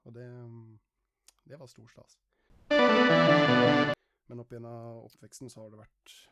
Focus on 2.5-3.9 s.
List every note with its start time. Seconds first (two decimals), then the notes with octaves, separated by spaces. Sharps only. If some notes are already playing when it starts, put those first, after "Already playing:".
2.71 D4 D5
2.79 B3
2.89 A3
2.96 B3
3.09 E3 D5
3.28 D3
3.48 B2
3.66 D3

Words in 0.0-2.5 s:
Og det, det var stor stas.